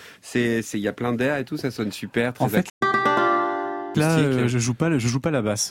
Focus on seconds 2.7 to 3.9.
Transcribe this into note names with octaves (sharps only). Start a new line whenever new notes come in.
G4
G4
D4
F4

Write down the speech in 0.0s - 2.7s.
c'est, c'est, il y a plein d'air et tout, ça sonne super, très En fait,